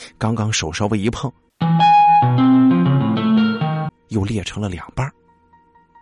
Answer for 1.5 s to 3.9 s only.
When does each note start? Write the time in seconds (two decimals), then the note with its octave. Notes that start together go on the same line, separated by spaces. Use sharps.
1.62 E3
1.80 G#5
2.22 B2
2.38 C4
2.71 F3
2.86 C#3
3.01 A2
3.17 A3
3.37 A#4
3.61 D#3